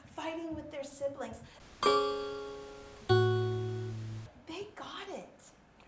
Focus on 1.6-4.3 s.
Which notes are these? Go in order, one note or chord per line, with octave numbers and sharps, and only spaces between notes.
C#4 G#4 C5 D6
A2 F#4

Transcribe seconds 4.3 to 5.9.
They got it.